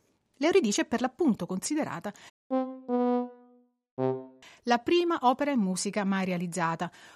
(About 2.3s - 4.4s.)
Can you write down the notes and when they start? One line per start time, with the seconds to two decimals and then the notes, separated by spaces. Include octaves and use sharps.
2.51 C4
2.89 B3
3.98 C3